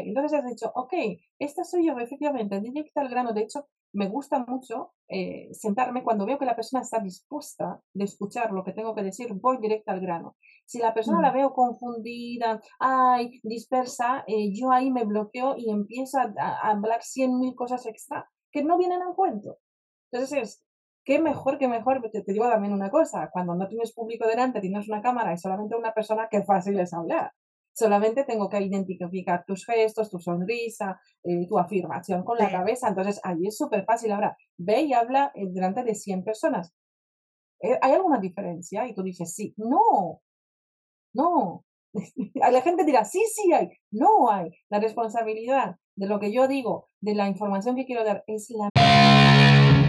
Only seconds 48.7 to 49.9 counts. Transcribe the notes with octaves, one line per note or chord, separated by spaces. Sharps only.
C#2 F5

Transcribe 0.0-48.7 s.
Entonces has dicho, ok, esta soy yo, efectivamente, directa al grano. De hecho, me gusta mucho eh, sentarme cuando veo que la persona está dispuesta de escuchar lo que tengo que decir, voy directa al grano. Si la persona la mm. veo confundida, ay, dispersa, eh, yo ahí me bloqueo y empiezo a, a hablar cien mil cosas extra que no vienen al cuento. Entonces es, qué mejor, qué mejor. Te, te digo también una cosa, cuando no tienes público delante, tienes una cámara y solamente una persona, qué fácil es hablar. Solamente tengo que identificar tus gestos, tu sonrisa, eh, tu afirmación con la cabeza. Entonces, ahí es súper fácil. Ahora, ve y habla delante de 100 personas. Eh, ¿Hay alguna diferencia? Y tú dices, sí. No, No. La gente dirá, sí, sí hay. No hay. La responsabilidad de lo que yo digo, de la información que quiero dar, es la